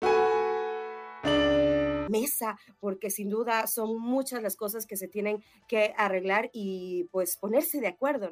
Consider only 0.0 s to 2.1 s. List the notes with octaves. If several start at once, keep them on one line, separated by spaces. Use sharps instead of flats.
A3 F#4 B4 G#5
C#2 D4 D5 F#7